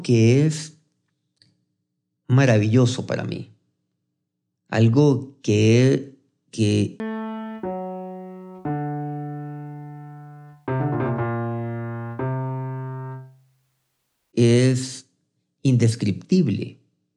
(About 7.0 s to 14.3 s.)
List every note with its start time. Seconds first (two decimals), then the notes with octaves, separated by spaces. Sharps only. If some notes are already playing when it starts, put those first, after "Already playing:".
Already playing: A3
7.63 F#3
8.65 D3
10.68 C3
10.80 D3
10.92 A#2
11.00 C3
11.05 A#2
11.18 A#2
12.19 C3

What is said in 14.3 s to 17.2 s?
es indescriptible